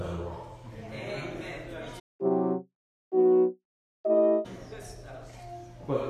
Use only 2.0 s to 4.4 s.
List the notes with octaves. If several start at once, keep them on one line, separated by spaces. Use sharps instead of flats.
C3 F#3 C4 E4 G4
F#3 B3 D#4 F#4
A3 E4 G4 D#5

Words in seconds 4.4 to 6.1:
But